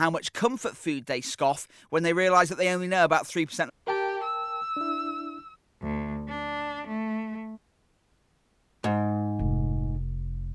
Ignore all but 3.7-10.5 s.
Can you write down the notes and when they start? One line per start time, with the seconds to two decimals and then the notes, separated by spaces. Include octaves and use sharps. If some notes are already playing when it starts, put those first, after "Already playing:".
3.87 G4 A#4 G5 A5
4.24 E6
4.77 D4 E4
5.82 D2
6.28 D4
6.87 A3
8.84 G#2
9.39 F1